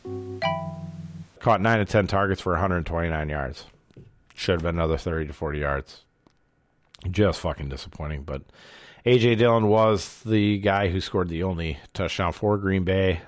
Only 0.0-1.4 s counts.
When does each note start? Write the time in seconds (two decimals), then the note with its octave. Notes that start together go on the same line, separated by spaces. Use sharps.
0.05 G2 C4 F#4
0.42 F#2 D#3 F3 E5 G5 B5